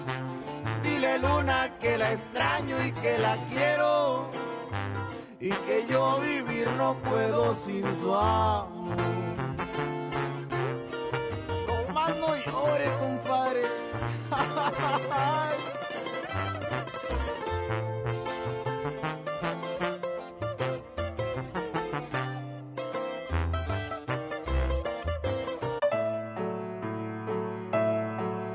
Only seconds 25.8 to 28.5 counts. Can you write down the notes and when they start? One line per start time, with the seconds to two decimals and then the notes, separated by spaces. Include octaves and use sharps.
25.82 D5
25.92 A2 E5
26.36 F#3 A3
26.82 A2
27.27 F#3 A3
27.73 A2 E5
28.18 F#3 A3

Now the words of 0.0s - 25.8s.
Dile luna que la extraño y que la quiero. Y que yo vivir no puedo sin su amor. Llore, compadre.